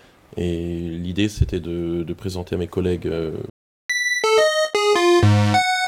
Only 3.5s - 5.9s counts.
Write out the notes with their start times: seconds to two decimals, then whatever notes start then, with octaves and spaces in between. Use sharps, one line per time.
3.89 B6
4.24 A4
4.38 D#5
4.75 G#4
4.95 F4
5.23 G#2
5.54 F#5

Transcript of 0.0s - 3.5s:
Et l'idée, c'était de, présenter à mes collègues euh,